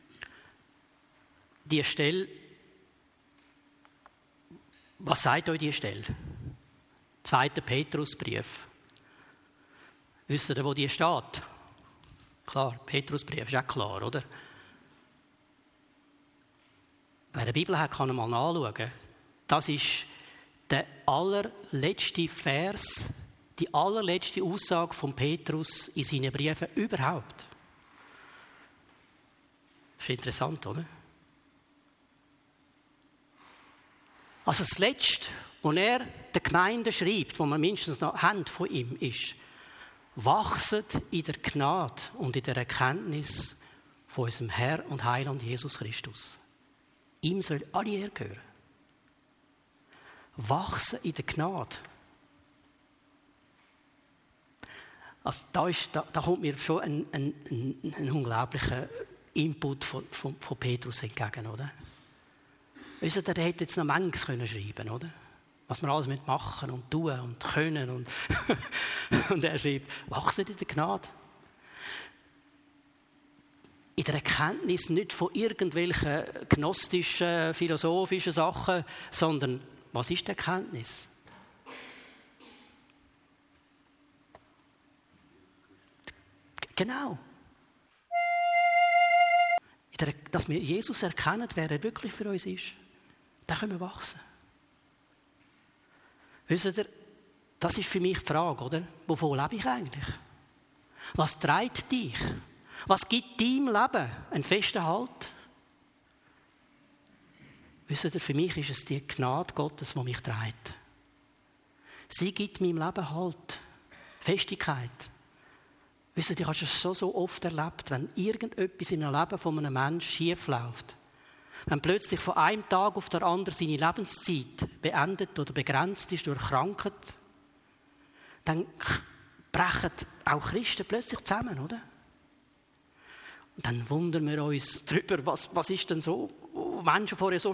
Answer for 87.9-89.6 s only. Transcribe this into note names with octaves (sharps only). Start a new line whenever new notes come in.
F5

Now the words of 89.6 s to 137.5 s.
Dass wir Jesus erkennen, wer er wirklich für uns ist. Da können wir wachsen. Wisst ihr, das ist für mich die Frage, oder? Wovon lebe ich eigentlich? Was treibt dich? Was gibt deinem Leben einen festen Halt? Wisst ihr, für mich ist es die Gnade Gottes, die mich treibt. Sie gibt meinem Leben Halt, Festigkeit. Wisst ihr, ich habe es so, so oft erlebt, wenn irgendetwas im Leben von einem Menschen schief läuft, wenn plötzlich von einem Tag auf den anderen seine Lebenszeit beendet oder begrenzt ist durch Krankheit, dann brechen auch Christen plötzlich zusammen, oder? Und dann wundern wir uns darüber, was, was ist denn so, wo Menschen vorher so